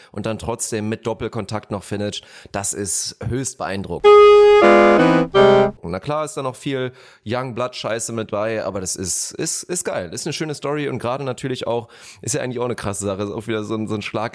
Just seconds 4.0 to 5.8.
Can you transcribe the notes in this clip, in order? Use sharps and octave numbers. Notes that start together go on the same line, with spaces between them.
G#4
G#3 B3 F4 D5
E3 B3 C4 D#4
C3 G3 G#3 G4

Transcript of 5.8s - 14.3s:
Na klar ist da noch viel Young Blood Scheiße mit bei, aber das ist, ist, ist geil. Ist eine schöne Story und gerade natürlich auch, ist ja eigentlich auch eine krasse Sache, ist auch wieder so ein, so ein Schlag